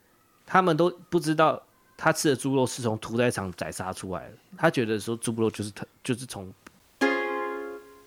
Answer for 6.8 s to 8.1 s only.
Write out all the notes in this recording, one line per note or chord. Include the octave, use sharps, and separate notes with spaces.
C#4 F4 G#4 C5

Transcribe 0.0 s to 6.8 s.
他们都不知道他吃的猪肉是从屠宰场宰杀出来的，他觉得说猪肉就是他就是从